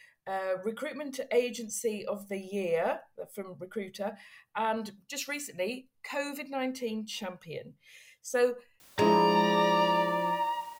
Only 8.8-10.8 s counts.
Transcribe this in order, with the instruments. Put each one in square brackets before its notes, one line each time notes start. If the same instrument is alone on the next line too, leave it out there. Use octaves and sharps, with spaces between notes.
[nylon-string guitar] F3 D4 E4 [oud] G#3 [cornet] D5 [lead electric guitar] A#5